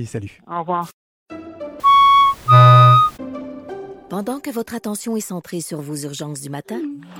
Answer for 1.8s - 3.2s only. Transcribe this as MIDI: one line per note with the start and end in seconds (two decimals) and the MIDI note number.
1.84 2.29 85
2.48 2.94 47
2.48 3.06 87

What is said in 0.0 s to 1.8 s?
Salut. Au revoir.